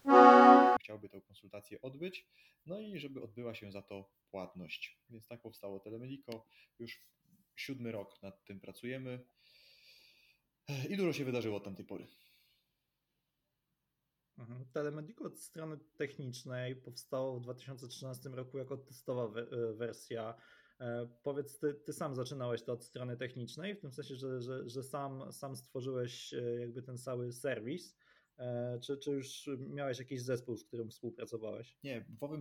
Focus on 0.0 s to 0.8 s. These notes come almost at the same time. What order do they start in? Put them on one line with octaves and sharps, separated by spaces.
C#4 B3 F#4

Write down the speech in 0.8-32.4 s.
chciałby tę konsultację odbyć, no i żeby odbyła się za to płatność. Więc tak powstało Telemedico. Już siódmy rok nad tym pracujemy i dużo się wydarzyło od tamtej pory. Mhm. Telemedico od strony technicznej powstało w 2013 roku jako testowa wersja E, powiedz, ty, ty, sam zaczynałeś to od strony technicznej, w tym sensie, że, że, że sam, sam stworzyłeś e, jakby ten cały serwis, e, czy, czy już miałeś jakiś zespół, z którym współpracowałeś? Nie, w owym